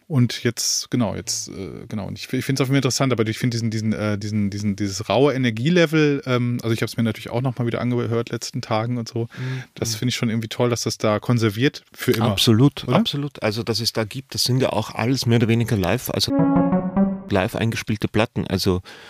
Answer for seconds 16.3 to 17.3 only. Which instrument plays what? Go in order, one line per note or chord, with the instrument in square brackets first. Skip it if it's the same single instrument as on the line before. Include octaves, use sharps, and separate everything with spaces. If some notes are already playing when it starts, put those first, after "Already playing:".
Already playing: [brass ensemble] C#4
[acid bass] E3
F3
F#3
G3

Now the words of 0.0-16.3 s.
Und jetzt, genau, jetzt, äh, genau, und ich, ich finde es auf jeden Fall interessant, aber ich finde diesen, diesen, äh, diesen, diesen, dieses raue Energielevel, ähm, also ich habe es mir natürlich auch nochmal wieder angehört letzten Tagen und so. Mhm. Das finde ich schon irgendwie toll, dass das da konserviert für immer. Absolut, oder? absolut. Also, dass es da gibt, das sind ja auch alles mehr oder weniger live, also